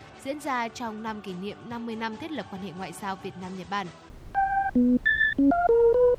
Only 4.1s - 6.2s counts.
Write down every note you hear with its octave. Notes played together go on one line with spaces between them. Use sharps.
G5
B3
A6
C#4
F5
A#4
B4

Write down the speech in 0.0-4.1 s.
diễn ra trong năm kỷ niệm 50 năm thiết lập quan hệ ngoại giao Việt Nam Nhật Bản.